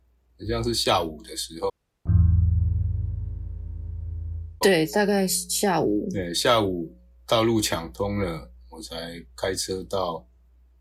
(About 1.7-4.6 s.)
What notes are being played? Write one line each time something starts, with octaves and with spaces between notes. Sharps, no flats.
G#1 E2 G#2